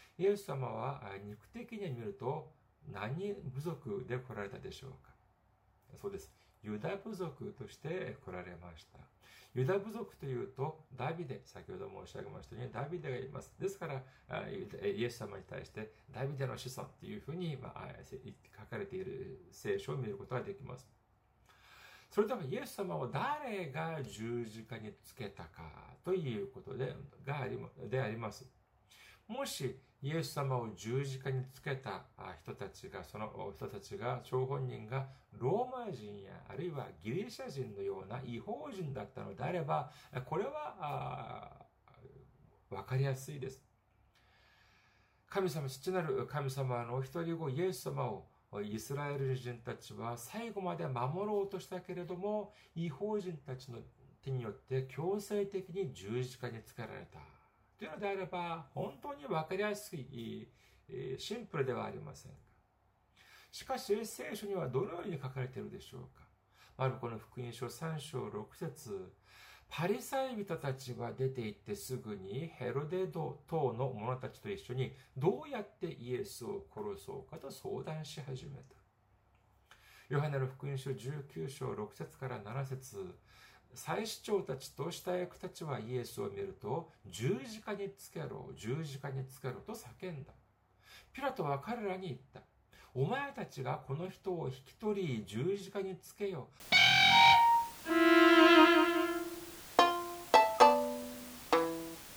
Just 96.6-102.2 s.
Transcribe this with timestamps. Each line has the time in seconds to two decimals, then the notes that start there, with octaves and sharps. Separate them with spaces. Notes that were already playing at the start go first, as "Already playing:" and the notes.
96.73 F#5 G5
97.12 A#5
97.90 E4 F4
99.79 F4
100.34 E5 A5
100.60 B3 D5 A5
101.53 E3